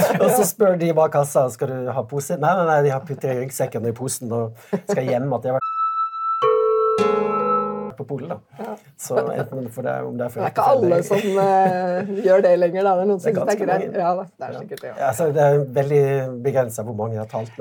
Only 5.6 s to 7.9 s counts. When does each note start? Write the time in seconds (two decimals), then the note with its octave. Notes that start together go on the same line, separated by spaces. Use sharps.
5.61 E6
6.42 A4 B4 C#6
6.98 D#2 G#3
7.39 B4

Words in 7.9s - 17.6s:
vært på polet. Så enten for det, om det er for Det er ikke alle som uh, gjør det lenger. Da. Det er noen som det er greit. Ja, det er sikkert det. Ja. Altså, det er veldig begrensa hvor mange jeg har talt.